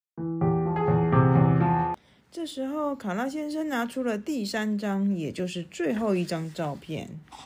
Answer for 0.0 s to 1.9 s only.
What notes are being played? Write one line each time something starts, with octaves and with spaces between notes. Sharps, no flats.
E3
E2 G4
F3
G#4
E2
C3
E2
F3